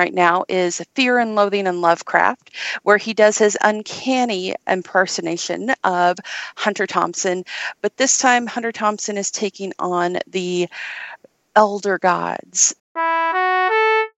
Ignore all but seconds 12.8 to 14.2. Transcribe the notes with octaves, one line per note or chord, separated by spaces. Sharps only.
E4
F#4
A4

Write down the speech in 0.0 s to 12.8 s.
right now is Fear and Loathing and Lovecraft, where he does his uncanny impersonation of Hunter Thompson. But this time, Hunter Thompson is taking on the elder gods